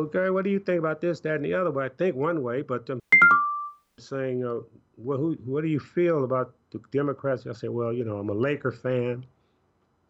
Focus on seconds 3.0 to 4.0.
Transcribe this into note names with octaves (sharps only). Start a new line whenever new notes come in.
C7
F6
D6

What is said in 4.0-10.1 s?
saying, uh, well, who, what do you feel about the Democrats? I said, well, you know, I'm a Laker fan